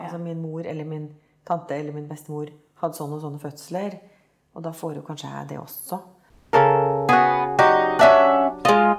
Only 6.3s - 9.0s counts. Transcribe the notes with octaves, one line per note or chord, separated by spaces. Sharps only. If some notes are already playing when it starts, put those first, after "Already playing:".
C#3 A4 A#4
B3 F#4 G#4
F#3 D#4 F#4 G4
C#4 D4 E5 F#5
G#3 F4 D#5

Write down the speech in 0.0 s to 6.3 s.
Altså Min mor eller min tante eller min bestemor hadde sånne og sånne fødsler. Og da får jo kanskje jeg det også.